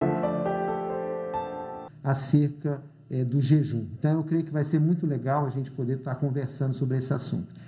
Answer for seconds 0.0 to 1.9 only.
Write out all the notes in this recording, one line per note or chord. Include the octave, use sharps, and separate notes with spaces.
D3 F3 A3 E5
D5
G4
A4
C5
A5